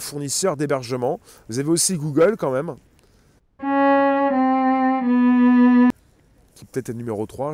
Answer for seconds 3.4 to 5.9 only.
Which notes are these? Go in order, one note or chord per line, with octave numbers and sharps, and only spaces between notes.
C#4
C4
B3